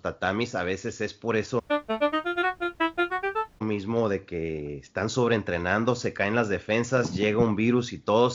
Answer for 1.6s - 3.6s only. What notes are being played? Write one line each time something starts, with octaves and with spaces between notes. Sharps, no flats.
D4
A3
D4
D#4
F4
F4
F#4
F4
E4
F4
F#4
G4
A4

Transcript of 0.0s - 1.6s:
tatamis a veces es por eso